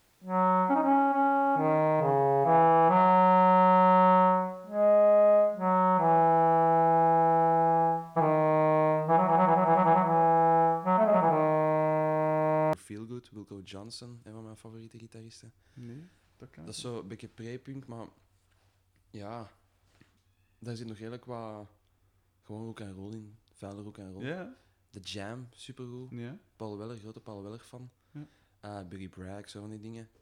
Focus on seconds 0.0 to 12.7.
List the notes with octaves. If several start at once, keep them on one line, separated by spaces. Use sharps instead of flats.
F#3
C#4
D#4
C#4
C#4
D#3
C#3
E3
F#3
G#3
F#3
E3
E3
D#3
E3
F#3
E3
F#3
E3
F#3
E3
F#3
E3
F#3
E3
F#3
A3
G#3
F#3
E3
D#3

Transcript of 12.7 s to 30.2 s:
Feelgood, Wilco Johnson, een van mijn favoriete gitaristen. Nee, dat kan Dat is zo een beetje pre-punk, maar ja, daar zit nog redelijk wat gewoon rock en roll in. Vuile rock en roll. Ja, The Jam, supergoed. ja. Paul Weller, grote Paul Weller fan. Ja. Eh, Biggie Bragg, zo van die dingen.